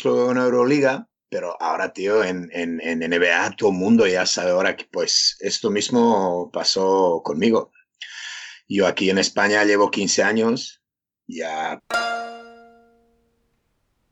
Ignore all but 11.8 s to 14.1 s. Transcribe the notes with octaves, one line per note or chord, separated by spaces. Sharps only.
A#3 F5